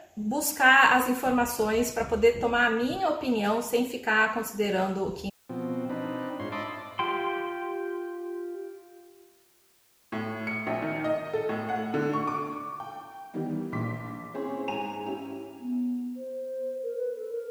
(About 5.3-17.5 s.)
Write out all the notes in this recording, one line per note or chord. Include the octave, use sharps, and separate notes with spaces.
B2 F3 C4
C4 D4 D#4 B4
G#2 F4 C#5 C6
D#5 E5 A5 B5 C6 D6
F4 G4 G5 C6
A2
C#7
A#1
D#3
D#5
A4
A2
F#5
D3
C#6
D6
G5
D#3 E3 G3 B3 D#4
A#1 A#2 C6 D6 B6
C4 C#4 E4 G#4 C5 C#5
G#2 G#4 G#5 A#5 D#7 F7
C#4 E4 G4
B3
C5
A#4
B4
A4
A#4